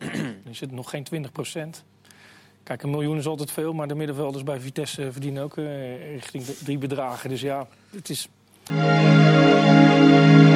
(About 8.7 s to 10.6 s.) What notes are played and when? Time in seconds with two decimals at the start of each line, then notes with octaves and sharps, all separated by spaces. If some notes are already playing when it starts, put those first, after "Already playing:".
Already playing: D#3 G#3 C#4 F5
9.83 F5